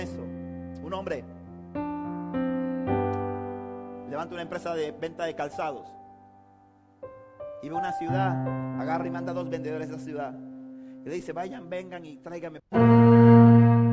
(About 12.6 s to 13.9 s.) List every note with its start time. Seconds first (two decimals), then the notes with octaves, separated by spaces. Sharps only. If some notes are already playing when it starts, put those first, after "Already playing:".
12.73 A#2 A#3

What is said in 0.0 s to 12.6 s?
eso. Un hombre levanta una empresa de venta de calzados y ve una ciudad, agarra y manda a dos vendedores a esa ciudad. Y le dice, vayan, vengan y tráiganme